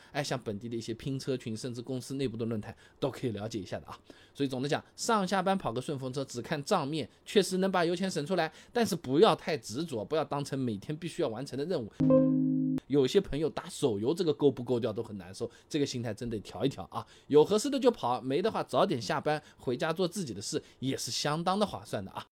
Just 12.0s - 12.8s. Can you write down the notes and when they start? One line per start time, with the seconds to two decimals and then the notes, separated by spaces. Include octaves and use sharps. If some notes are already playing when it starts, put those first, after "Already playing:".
Already playing: D#3 C4 D#4
12.10 C5